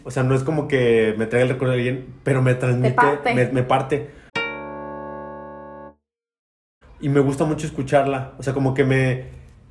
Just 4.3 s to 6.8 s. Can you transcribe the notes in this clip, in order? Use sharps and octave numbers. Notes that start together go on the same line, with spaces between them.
D2 D4 A#4 C#5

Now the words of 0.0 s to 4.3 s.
O sea, no es como que me traiga el recuerdo de alguien, pero me transmite, parte. Me, me parte.